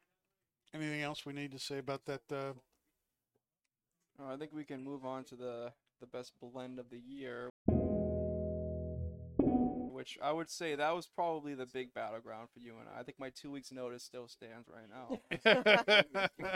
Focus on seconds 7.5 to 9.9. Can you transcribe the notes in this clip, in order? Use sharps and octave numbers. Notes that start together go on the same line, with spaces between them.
E2 B2 G#3
C#4
B3